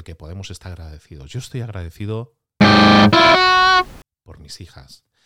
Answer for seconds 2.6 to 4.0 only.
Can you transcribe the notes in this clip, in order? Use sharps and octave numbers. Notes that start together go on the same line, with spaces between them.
G#2 G4
E4 F4
F#4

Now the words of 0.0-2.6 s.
que podemos estar agradecidos. Yo estoy agradecido